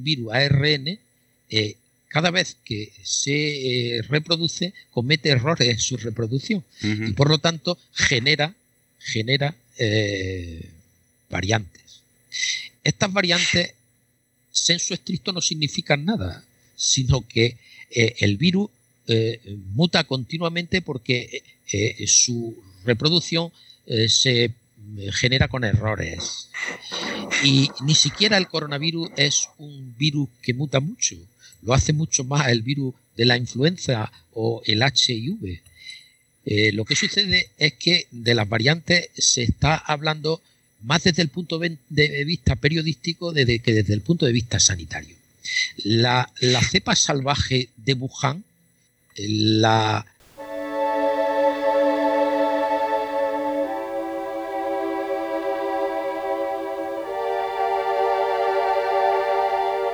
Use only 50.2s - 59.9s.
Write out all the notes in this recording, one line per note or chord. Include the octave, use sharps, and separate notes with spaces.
D4 A4 C#5 E5 A5
E4 G4 C#5
G4 A#4 D5 F5 A5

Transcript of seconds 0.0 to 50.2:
virus ARN, cada vez que se reproduce, comete errores en su reproducción y por lo tanto genera, genera variantes. Estas variantes, senso estricto, no significan nada, sino que eh, el virus muta continuamente porque su reproducción se genera con errores. Y ni siquiera el coronavirus es un virus que muta mucho lo hace mucho más el virus de la influenza o el HIV. Eh, lo que sucede es que de las variantes se está hablando más desde el punto de vista periodístico que desde el punto de vista sanitario. La, cepa salvaje de Wuhan, la